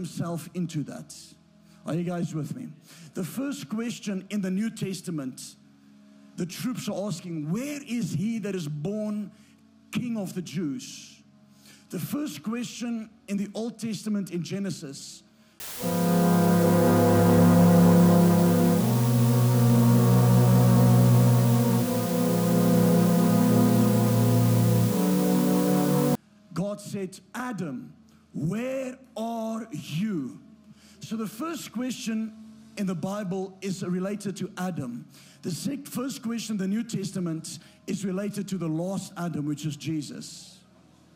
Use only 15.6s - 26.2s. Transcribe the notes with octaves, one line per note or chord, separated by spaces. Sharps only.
G#2 F3 G#3 B3
B2 F#3 A#3
A#2 F3 G#3 B3
D3 F#3 B3